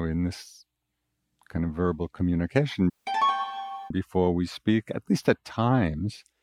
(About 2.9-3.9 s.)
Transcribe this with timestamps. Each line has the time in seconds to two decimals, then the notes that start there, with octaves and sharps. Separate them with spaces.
3.07 G5
3.14 A5
3.21 C#6
3.29 G5